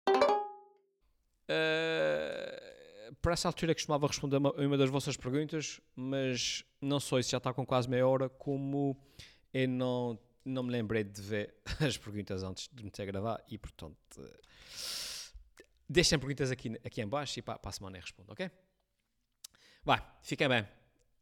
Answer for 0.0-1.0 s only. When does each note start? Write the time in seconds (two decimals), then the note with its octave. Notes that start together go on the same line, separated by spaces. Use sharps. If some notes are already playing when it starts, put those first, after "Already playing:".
0.07 G4
0.14 C4
0.21 D5
0.29 G#4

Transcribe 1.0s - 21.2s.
Uh, para essa altura costumava responder uma, uma das vossas perguntas, mas não sei se já está com quase meia hora, como eu não, não me lembrei de ver as perguntas antes de me ter a gravar e, portanto, deixem perguntas aqui, aqui em baixo e para, para a semana eu respondo, ok? Vai, fiquem bem.